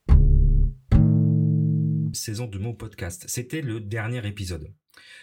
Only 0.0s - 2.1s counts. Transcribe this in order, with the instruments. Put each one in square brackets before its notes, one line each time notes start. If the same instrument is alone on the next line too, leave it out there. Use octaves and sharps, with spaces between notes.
[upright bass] D1 C#2
A2 D#3